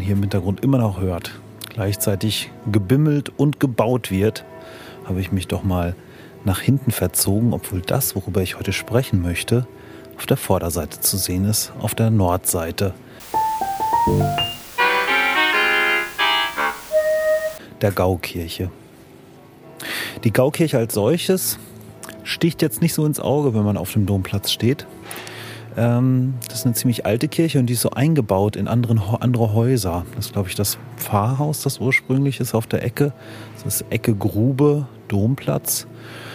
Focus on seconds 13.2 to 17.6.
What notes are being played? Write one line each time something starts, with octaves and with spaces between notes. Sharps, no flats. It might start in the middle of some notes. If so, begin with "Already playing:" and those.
A5
G5
A5
A#5
G1
F5
F7
E3 F#3 G3 G4 B4
G3 C4 C#4 F4 G4 A4
D#4 F#4
G3 G#3 C4 F4
D#4 E4 G4 G#4
D2
D#5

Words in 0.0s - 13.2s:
hier im Hintergrund immer noch hört, gleichzeitig gebimmelt und gebaut wird, habe ich mich doch mal nach hinten verzogen, obwohl das, worüber ich heute sprechen möchte, auf der Vorderseite zu sehen ist, auf der Nordseite